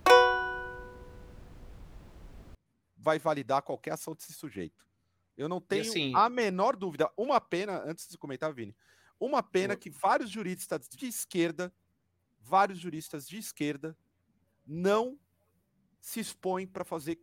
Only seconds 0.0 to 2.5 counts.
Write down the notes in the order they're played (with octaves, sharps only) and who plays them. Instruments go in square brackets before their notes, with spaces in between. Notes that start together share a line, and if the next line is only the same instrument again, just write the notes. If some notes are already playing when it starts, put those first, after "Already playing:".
[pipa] F#4 B4